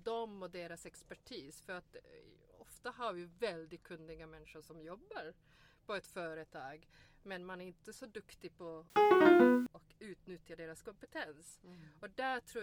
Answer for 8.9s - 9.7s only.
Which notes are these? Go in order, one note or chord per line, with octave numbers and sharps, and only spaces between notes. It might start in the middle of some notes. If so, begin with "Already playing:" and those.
G#4
F#4
D#4
F4
B3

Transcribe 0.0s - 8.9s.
dem och deras expertis för att ofta har vi väldigt kunniga människor som jobbar på ett företag. Men man är inte så duktig på